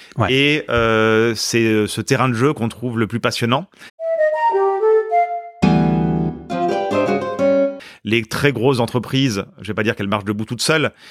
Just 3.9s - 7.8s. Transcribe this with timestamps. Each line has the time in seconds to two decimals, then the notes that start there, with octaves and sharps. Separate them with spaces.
4.00 E5
4.17 D#5
4.34 A#5
4.52 G4
4.80 A4
5.10 F5
5.62 D2 E3 G3 B3 G#5
6.50 F3 C4 F4
6.68 G4 B4 D5 G5
6.91 D4 G4 C5 D#5 E5
7.06 C#3 G3 F#4 G#4
7.21 C5
7.39 G3 C#4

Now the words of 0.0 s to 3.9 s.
Et euh, c'est euh, ce terrain de jeu qu'on trouve le plus passionnant.